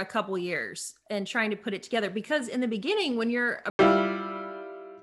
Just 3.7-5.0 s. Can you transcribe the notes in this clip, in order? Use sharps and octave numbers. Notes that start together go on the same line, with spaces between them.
G3 E4 F4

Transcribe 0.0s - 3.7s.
a couple years and trying to put it together because in the beginning when you're a